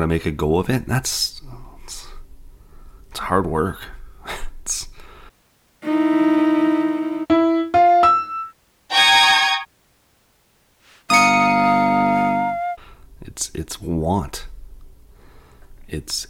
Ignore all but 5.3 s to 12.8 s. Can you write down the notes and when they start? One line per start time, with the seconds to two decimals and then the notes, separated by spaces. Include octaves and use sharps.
5.85 D#4 E4
7.30 E4
7.74 F4
8.03 E6
8.92 G5 A#5 C#6 D#6 G#6
11.10 G1 F5 A#5 D#6 C#7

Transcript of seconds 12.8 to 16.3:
it's it's want. It's